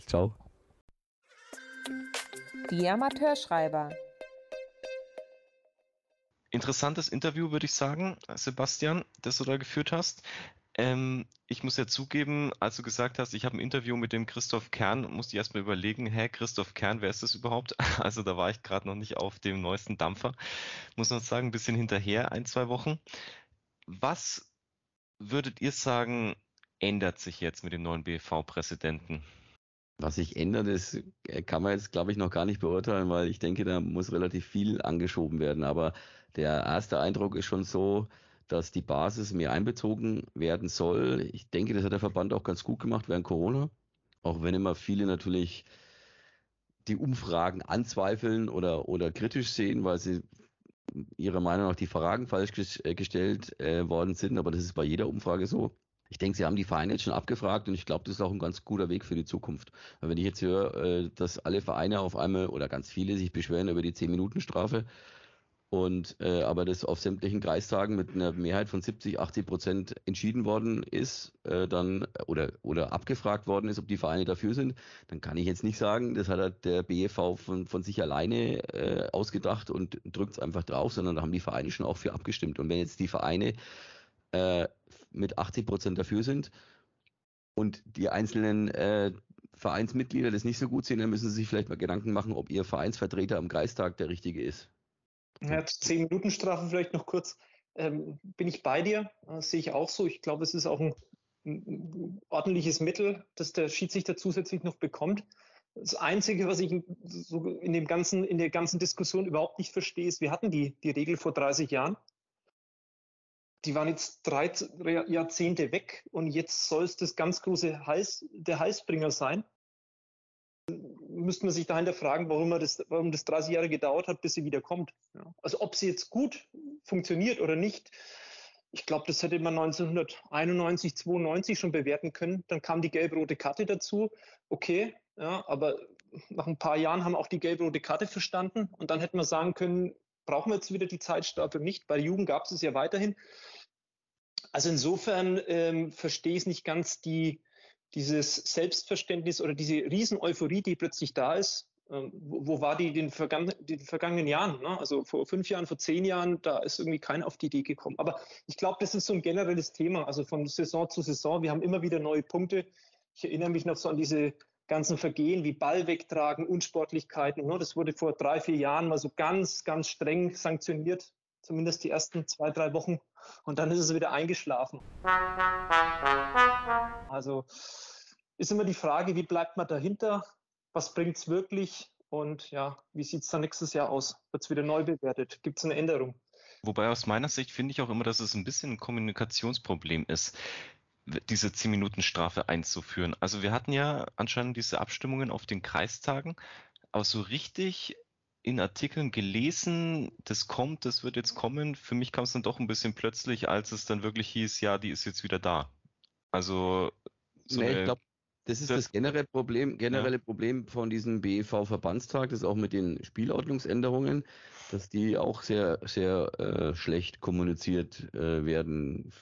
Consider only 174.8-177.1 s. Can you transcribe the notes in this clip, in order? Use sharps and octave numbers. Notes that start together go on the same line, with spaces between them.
F#3
F#3
E3
C#3
B3
A#3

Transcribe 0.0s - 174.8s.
Ciao. Die Amateurschreiber. Interessantes Interview, würde ich sagen, Sebastian, das du da geführt hast. Ähm, ich muss ja zugeben, als du gesagt hast, ich habe ein Interview mit dem Christoph Kern, musste ich erstmal überlegen, hä, Christoph Kern, wer ist das überhaupt? Also da war ich gerade noch nicht auf dem neuesten Dampfer. Muss man sagen, ein bisschen hinterher, ein, zwei Wochen. was würdet ihr sagen, ändert sich jetzt mit dem neuen BV-Präsidenten? Was sich ändert, das kann man jetzt, glaube ich, noch gar nicht beurteilen, weil ich denke, da muss relativ viel angeschoben werden. Aber der erste Eindruck ist schon so, dass die Basis mehr einbezogen werden soll. Ich denke, das hat der Verband auch ganz gut gemacht während Corona. Auch wenn immer viele natürlich die Umfragen anzweifeln oder, oder kritisch sehen, weil sie ihrer Meinung nach die Fragen falsch äh, gestellt äh, worden sind. Aber das ist bei jeder Umfrage so. Ich denke, Sie haben die Vereine jetzt schon abgefragt und ich glaube, das ist auch ein ganz guter Weg für die Zukunft. Weil wenn ich jetzt höre, äh, dass alle Vereine auf einmal oder ganz viele sich beschweren über die 10-Minuten-Strafe, und äh, aber das auf sämtlichen Kreistagen mit einer Mehrheit von 70, 80 Prozent entschieden worden ist, äh, dann oder oder abgefragt worden ist, ob die Vereine dafür sind, dann kann ich jetzt nicht sagen, das hat der BEV von, von sich alleine äh, ausgedacht und drückt es einfach drauf, sondern da haben die Vereine schon auch für abgestimmt. Und wenn jetzt die Vereine äh, mit 80 Prozent dafür sind und die einzelnen äh, Vereinsmitglieder das nicht so gut sehen, dann müssen sie sich vielleicht mal Gedanken machen, ob ihr Vereinsvertreter am Kreistag der richtige ist. Ja, zehn Minuten Strafe vielleicht noch kurz. Ähm, bin ich bei dir? Das sehe ich auch so. Ich glaube, es ist auch ein, ein, ordentliches Mittel, das der Schiedsrichter zusätzlich noch bekommt. Das Einzige, was ich so in, dem ganzen, in der ganzen Diskussion überhaupt nicht verstehe, ist, wir hatten die, die Regel vor 30 Jahren. Die waren jetzt drei Jahrzehnte weg und jetzt soll es das ganz große Heiß, der Heißbringer sein müsste man sich dahinter fragen, warum, das, warum das 30 Jahre gedauert hat, bis sie wieder kommt. Ja. Also ob sie jetzt gut funktioniert oder nicht, ich glaube, das hätte man 1991, 92 schon bewerten können. Dann kam die gelb-rote Karte dazu. Okay, ja, aber nach ein paar Jahren haben auch die gelb-rote Karte verstanden. Und dann hätten wir sagen können, brauchen wir jetzt wieder die Zeitstrafe nicht. Bei Jugend gab es es ja weiterhin. Also insofern ähm, verstehe ich nicht ganz, die, dieses Selbstverständnis oder diese Riesen-Euphorie, die plötzlich da ist, ähm, wo, wo war die in den, vergangen, den vergangenen Jahren? Ne? Also vor fünf Jahren, vor zehn Jahren, da ist irgendwie keiner auf die Idee gekommen. Aber ich glaube, das ist so ein generelles Thema, also von Saison zu Saison. Wir haben immer wieder neue Punkte. Ich erinnere mich noch so an diese ganzen Vergehen wie Ball wegtragen, Unsportlichkeiten. Ne? Das wurde vor drei, vier Jahren mal so ganz, ganz streng sanktioniert, zumindest die ersten zwei, drei Wochen. Und dann ist es wieder eingeschlafen.